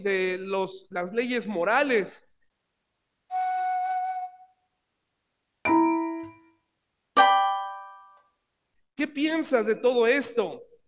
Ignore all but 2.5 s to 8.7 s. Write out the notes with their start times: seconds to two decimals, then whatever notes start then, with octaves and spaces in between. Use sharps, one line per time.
3.32 F#5
5.65 E4 A#5 B5 D7
7.17 D5 G5 B5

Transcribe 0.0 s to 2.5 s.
de los, las leyes morales?